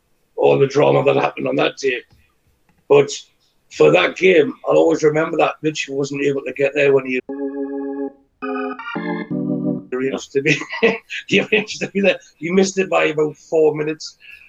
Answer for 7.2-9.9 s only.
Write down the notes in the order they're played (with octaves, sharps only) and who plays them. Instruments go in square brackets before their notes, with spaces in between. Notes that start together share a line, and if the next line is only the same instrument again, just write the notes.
[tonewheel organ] C#4 G#4
C4 G#4 F#5 D#6
A#5 D6 F6
F3 A3 D4 G#5 A5 C6
D3 F#3 B3 D4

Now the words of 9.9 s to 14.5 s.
arranged to be. he arranged to be there. He missed it by about four minutes,